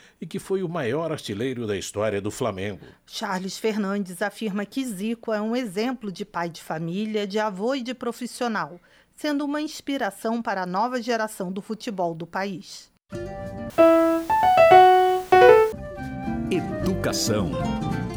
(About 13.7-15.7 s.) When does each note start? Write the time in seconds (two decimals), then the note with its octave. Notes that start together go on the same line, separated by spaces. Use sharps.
13.78 E4 E5
14.30 A5
14.43 F#5
14.57 E5
14.71 F#4 F#5
15.32 F#4
15.41 B4
15.49 A4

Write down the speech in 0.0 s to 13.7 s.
e que foi o maior artilheiro da história do Flamengo. Charles Fernandes afirma que Zico é um exemplo de pai de família, de avô e de profissional, sendo uma inspiração para a nova geração do futebol do país.